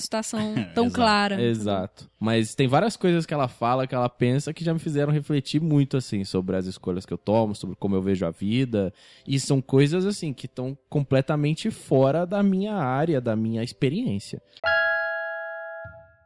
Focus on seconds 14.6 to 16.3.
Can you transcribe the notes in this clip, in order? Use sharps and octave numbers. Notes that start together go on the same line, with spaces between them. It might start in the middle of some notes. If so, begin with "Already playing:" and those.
E5 G#5 F6 G#6